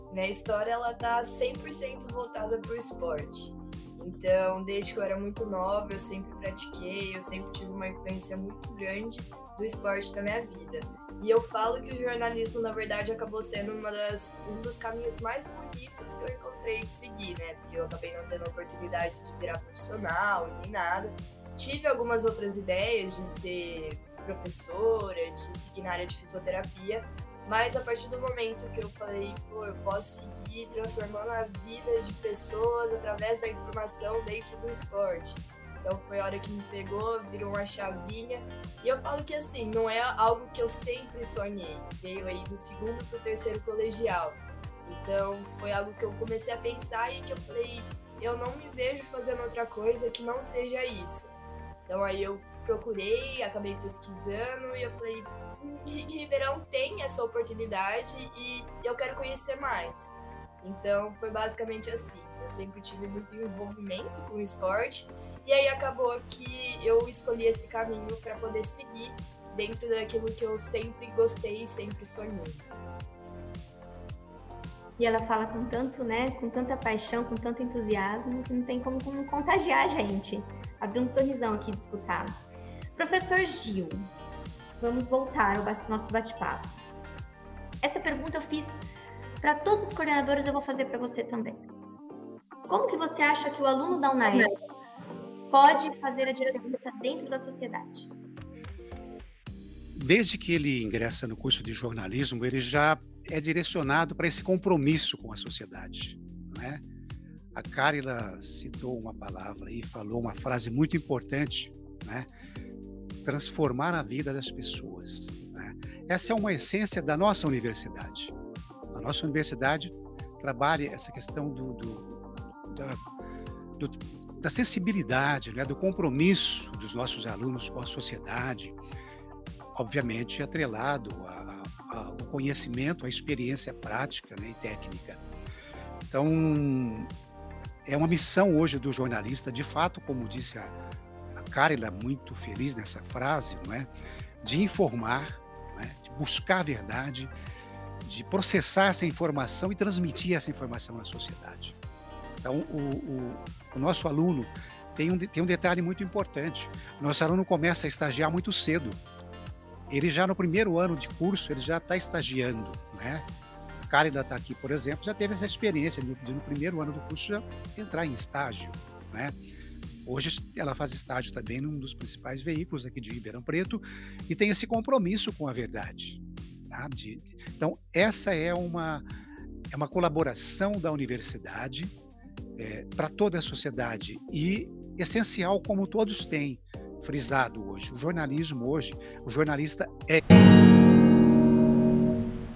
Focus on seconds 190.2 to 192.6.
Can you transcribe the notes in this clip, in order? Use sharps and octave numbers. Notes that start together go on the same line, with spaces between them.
D2 G#2 F#3 A#3 D#4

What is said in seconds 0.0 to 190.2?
Minha história ela tá 100% voltada pro esporte. Então, desde que eu era muito nova, eu sempre pratiquei, eu sempre tive uma influência muito grande do esporte na minha vida. E eu falo que o jornalismo, na verdade, acabou sendo uma das, um dos caminhos mais bonitos que eu encontrei de seguir, né? Porque eu acabei não tendo a oportunidade de virar profissional nem nada. Tive algumas outras ideias de ser professora, de seguir na área de fisioterapia, mas a partir do momento que eu falei, pô, eu posso seguir transformando a vida de pessoas através da informação dentro do esporte. Então foi a hora que me pegou, virou uma chavinha. E eu falo que assim, não é algo que eu sempre sonhei. Veio aí do segundo pro terceiro colegial. Então foi algo que eu comecei a pensar e que eu falei, eu não me vejo fazendo outra coisa que não seja isso. Então aí eu procurei, acabei pesquisando e eu falei, Ribeirão tem essa oportunidade e eu quero conhecer mais. Então foi basicamente assim. Eu sempre tive muito envolvimento com o esporte e aí acabou que eu escolhi esse caminho para poder seguir dentro daquilo que eu sempre gostei e sempre sonhei. E ela fala com tanto, né, com tanta paixão, com tanto entusiasmo, que não tem como, como contagiar a gente. Abriu um sorrisão aqui de escutar. Professor Gil, vamos voltar ao nosso bate-papo. Essa pergunta eu fiz para todos os coordenadores, eu vou fazer para você também. Como que você acha que o aluno da UNAE pode fazer a diferença dentro da sociedade? Desde que ele ingressa no curso de jornalismo, ele já é direcionado para esse compromisso com a sociedade, né? A Carila citou uma palavra e falou uma frase muito importante, né? Transformar a vida das pessoas. Né? Essa é uma essência da nossa universidade. A nossa universidade trabalha essa questão do, do, da, do, da, sensibilidade, né? do compromisso dos nossos alunos com a sociedade, obviamente atrelado ao conhecimento, à experiência prática né? e técnica. Então, é uma missão hoje do jornalista, de fato, como disse a, Carila muito feliz nessa frase, não é? De informar, é? de buscar a verdade, de processar essa informação e transmitir essa informação na sociedade. Então, o, o, o nosso aluno tem um, tem um detalhe muito importante. Nosso aluno começa a estagiar muito cedo. Ele já no primeiro ano de curso, ele já está estagiando, né? A Carila está aqui, por exemplo, já teve essa experiência de, de no primeiro ano do curso já entrar em estágio, né? Hoje ela faz estágio também num dos principais veículos aqui de Ribeirão Preto e tem esse compromisso com a verdade. Tá? De, então, essa é uma, é uma colaboração da universidade é, para toda a sociedade e essencial como todos têm frisado hoje. O jornalismo hoje, o jornalista é